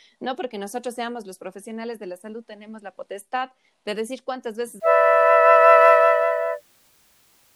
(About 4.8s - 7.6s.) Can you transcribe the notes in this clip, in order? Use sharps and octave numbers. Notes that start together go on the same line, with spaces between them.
B4 D5 E5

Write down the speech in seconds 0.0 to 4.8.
No porque nosotros seamos los profesionales de la salud, tenemos la potestad de decir cuántas veces